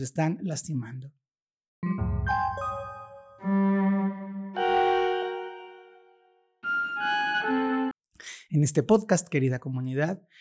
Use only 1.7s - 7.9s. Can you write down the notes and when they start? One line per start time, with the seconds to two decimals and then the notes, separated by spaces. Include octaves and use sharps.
1.83 F3 G3
1.98 C#2 F#2 A2
2.27 G5 G#5 C6 G6
2.57 C#5 D#6
3.45 G3
4.57 F#4 A#4 F#5 G5
6.65 F6
6.99 G#5 F#6
7.45 C4 A4